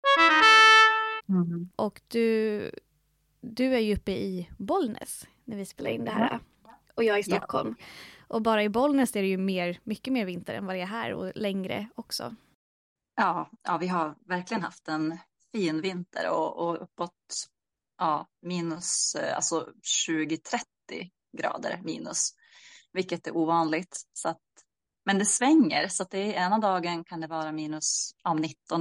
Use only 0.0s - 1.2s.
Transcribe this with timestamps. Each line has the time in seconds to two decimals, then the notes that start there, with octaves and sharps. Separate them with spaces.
0.05 C#5
0.17 E4
0.29 D#4
0.41 A4